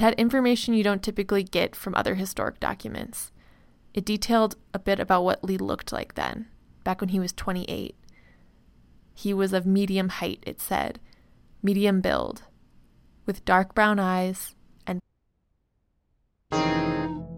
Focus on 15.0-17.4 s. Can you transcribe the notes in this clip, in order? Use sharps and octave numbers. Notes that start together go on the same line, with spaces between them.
F1 D#3 E3 C4 C#4 D#4 G#4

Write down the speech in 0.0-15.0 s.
had information you don't typically get from other historic documents. It detailed a bit about what Lee looked like then, back when he was 28. He was of medium height, it said, medium build, with dark brown eyes and